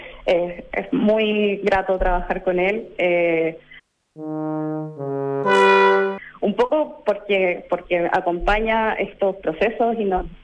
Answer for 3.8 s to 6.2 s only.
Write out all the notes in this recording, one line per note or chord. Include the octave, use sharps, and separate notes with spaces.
D#3
C#3
G3 B4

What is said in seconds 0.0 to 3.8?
es muy grato trabajar con él. eh,